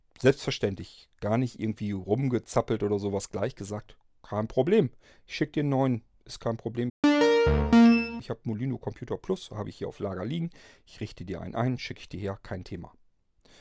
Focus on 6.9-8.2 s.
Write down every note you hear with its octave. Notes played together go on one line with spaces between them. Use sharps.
D4
A#4
D2
A#3
E7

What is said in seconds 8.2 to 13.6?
Ich habe Molino Computer Plus, habe ich hier auf Lager liegen. Ich richte dir einen ein, schicke ich dir her, kein Thema.